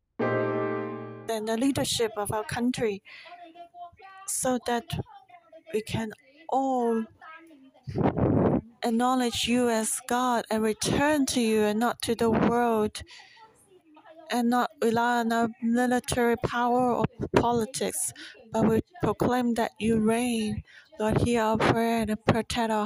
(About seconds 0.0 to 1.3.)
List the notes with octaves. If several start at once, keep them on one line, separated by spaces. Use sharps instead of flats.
A#2 A3 D#4 G4 C5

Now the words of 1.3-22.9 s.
and the leadership of our country so that we can all acknowledge you as God and return to you and not to the world and not rely on our military power or politics, but we proclaim that you reign. Lord, hear our prayer and protect our